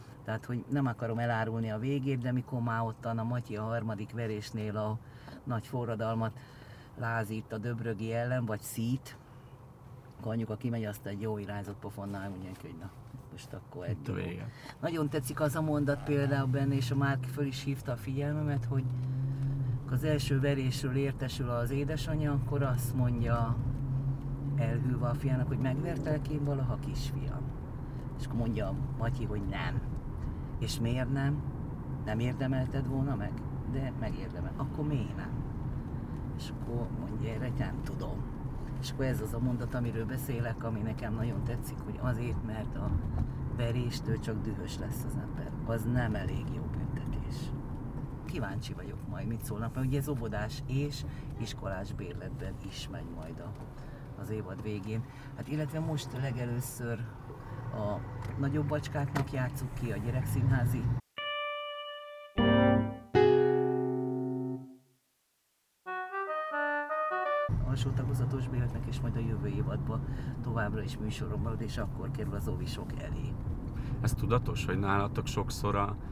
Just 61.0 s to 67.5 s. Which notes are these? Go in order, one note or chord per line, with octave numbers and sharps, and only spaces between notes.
D5
C2 G#2 C3 G3 A#3 D5
C3 F#4 G#4
F#4
G4
D#5
D4
D#5
F#4
D5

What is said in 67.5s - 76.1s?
alsó tagozatos bérletnek, és majd a jövő évadban továbbra is műsoron marad, és akkor kerül az ovisok elé. Ez tudatos, hogy nálatok sokszor a,